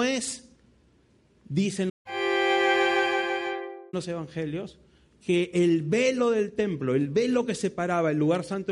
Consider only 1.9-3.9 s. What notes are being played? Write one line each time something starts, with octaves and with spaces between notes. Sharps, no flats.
F4 G4 C5 G5 G#5